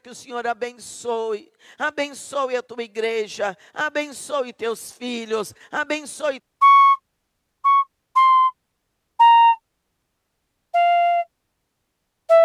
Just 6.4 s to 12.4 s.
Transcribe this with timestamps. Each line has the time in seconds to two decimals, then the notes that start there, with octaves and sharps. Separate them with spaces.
6.61 C#6
7.64 C#6
8.15 C6
9.19 A#5
10.73 F5
12.29 E5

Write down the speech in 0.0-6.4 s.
que o Senhor abençoe, abençoe a tua igreja, abençoe teus filhos, abençoe